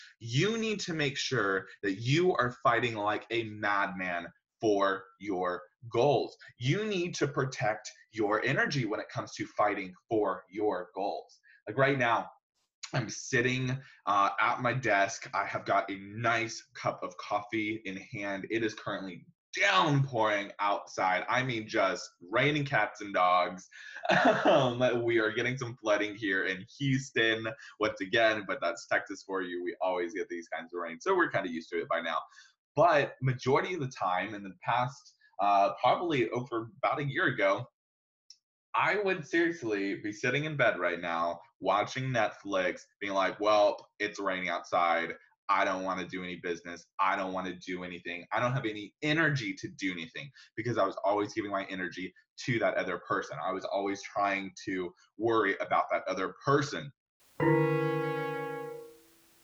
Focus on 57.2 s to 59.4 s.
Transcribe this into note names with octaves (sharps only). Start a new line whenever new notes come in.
D3 D#3 C#4 E4 A#4 B4 B5 B6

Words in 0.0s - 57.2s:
You need to make sure that you are fighting like a madman for your goals. You need to protect your energy when it comes to fighting for your goals. Like right now, I'm sitting uh, at my desk. I have got a nice cup of coffee in hand. It is currently downpouring outside. I mean, just raining cats and dogs. we are getting some flooding here in Houston once again, but that's Texas for you. We always get these kinds of rain, so we're kind of used to it by now. But majority of the time, in the past, uh, probably over about a year ago, I would seriously be sitting in bed right now watching Netflix, being like, well, it's raining outside. I don't want to do any business. I don't want to do anything. I don't have any energy to do anything because I was always giving my energy to that other person. I was always trying to worry about that other person.